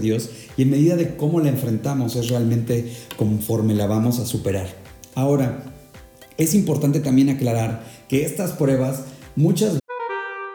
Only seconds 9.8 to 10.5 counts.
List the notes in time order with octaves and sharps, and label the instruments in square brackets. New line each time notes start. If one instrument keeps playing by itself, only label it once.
[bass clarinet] B4
A#4
G4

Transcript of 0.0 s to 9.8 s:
Dios y en medida de cómo la enfrentamos es realmente conforme la vamos a superar. Ahora, es importante también aclarar que estas pruebas muchas